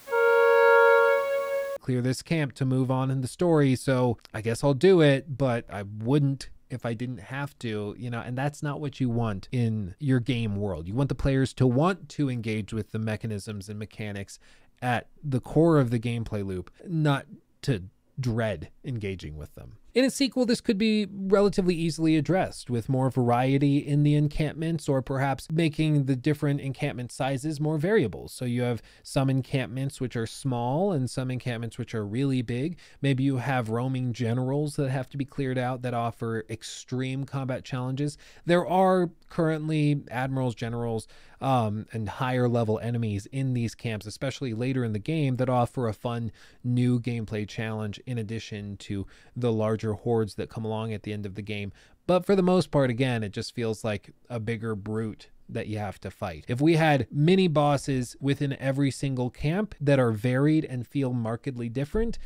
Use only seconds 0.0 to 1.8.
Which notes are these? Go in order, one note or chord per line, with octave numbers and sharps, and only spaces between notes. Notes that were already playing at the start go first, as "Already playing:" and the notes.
A#4 C#5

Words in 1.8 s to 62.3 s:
clear this camp to move on in the story, so I guess I'll do it, but I wouldn't if I didn't have to, you know, and that's not what you want in your game world. You want the players to want to engage with the mechanisms and mechanics at the core of the gameplay loop, not to dread engaging with them. In a sequel, this could be relatively easily addressed with more variety in the encampments or perhaps making the different encampment sizes more variable. So you have some encampments which are small and some encampments which are really big. Maybe you have roaming generals that have to be cleared out that offer extreme combat challenges. There are currently admirals, generals, um, and higher level enemies in these camps, especially later in the game, that offer a fun new gameplay challenge in addition to the larger larger hordes that come along at the end of the game. But for the most part, again, it just feels like a bigger brute that you have to fight. If we had mini bosses within every single camp that are varied and feel markedly different,